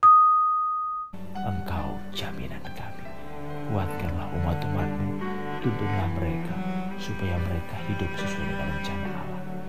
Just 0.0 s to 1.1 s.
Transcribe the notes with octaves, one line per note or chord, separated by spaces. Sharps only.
D#6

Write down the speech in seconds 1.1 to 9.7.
Engkau jaminan kami. Kuatkanlah umat-umatmu, tuntunlah mereka, supaya mereka hidup sesuai dengan rencana Allah.